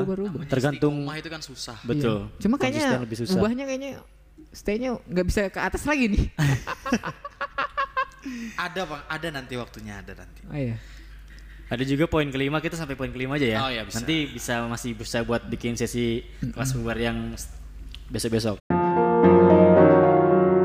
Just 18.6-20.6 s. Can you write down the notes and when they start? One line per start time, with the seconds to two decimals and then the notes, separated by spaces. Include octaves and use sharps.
18.70 F3
18.96 A#3
19.23 F#2 F3
19.50 D#4
19.76 D#3 F#3 C#4
20.03 F4
20.30 F#3